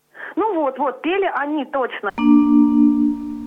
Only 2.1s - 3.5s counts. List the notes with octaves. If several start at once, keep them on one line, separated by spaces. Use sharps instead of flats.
A#3 D4